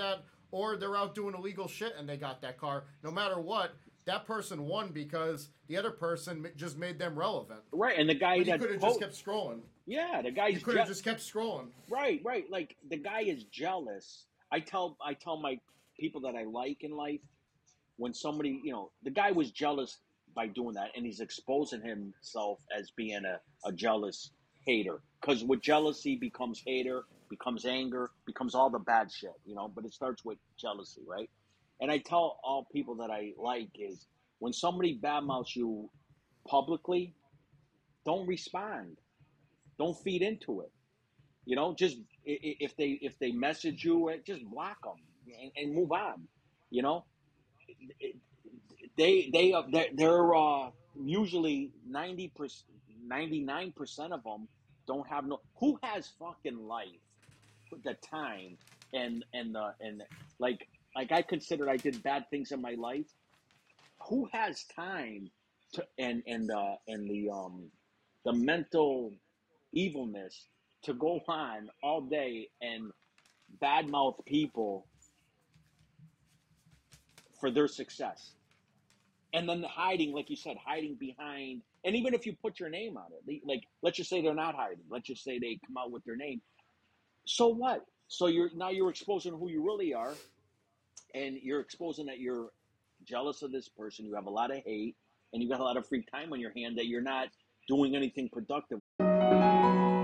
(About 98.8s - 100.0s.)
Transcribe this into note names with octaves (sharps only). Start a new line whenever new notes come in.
F#3 D#5
F#5
F#3
G#5
B3 B5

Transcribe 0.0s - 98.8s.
that or they're out doing illegal shit and they got that car no matter what that person won because the other person just made them relevant. Right, and the guy that could have just kept scrolling. yeah, the guy You could have je- just kept scrolling. Right, right. Like the guy is jealous. I tell I tell my people that I like in life when somebody, you know, the guy was jealous by doing that and he's exposing himself as being a, a jealous hater. Cause with jealousy becomes hater, becomes anger, becomes all the bad shit, you know, but it starts with jealousy, right? And I tell all people that I like is when somebody badmouths you publicly, don't respond. Don't feed into it. You know, just if they if they message you, eh, just block them and, and move on. You know, they they they're, they're uh, usually ninety percent, ninety nine percent of them don't have no. Who has fucking life, the time, and and the and like like I considered I did bad things in my life. Who has time to and and uh, and the um the mental evilness to go on all day and badmouth people for their success. And then hiding, like you said, hiding behind, and even if you put your name on it, like let's just say they're not hiding, let's just say they come out with their name. So what? So you're now you're exposing who you really are, and you're exposing that you're jealous of this person, you have a lot of hate, and you got a lot of free time on your hand that you're not doing anything productive